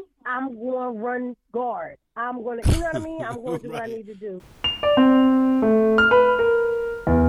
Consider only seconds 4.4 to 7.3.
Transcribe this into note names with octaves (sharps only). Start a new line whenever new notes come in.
F7
D5
C4
A3
F6
B4
A#4
E2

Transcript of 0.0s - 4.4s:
I'm going to run guard. I'm going to, you know what I mean? I'm going to do what I need to do.